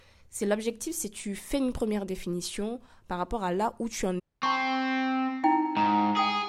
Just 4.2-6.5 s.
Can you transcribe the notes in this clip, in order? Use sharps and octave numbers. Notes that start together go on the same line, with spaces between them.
C4 A5 C6 C#6
D#4 E4 G5
G#2 A#5
G#4 G5 D#6